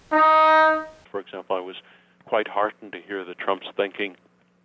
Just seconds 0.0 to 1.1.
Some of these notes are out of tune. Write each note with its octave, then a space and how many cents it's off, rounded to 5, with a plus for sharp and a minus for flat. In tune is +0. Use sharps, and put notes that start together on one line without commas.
D#4 +15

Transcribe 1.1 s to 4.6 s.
For example, I was quite heartened to hear that Trump's thinking,